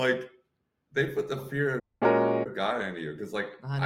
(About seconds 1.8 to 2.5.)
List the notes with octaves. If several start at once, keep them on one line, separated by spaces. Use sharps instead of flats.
A#2 G#3 C#4 F#4 A#4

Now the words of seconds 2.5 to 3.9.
of God into you because like honey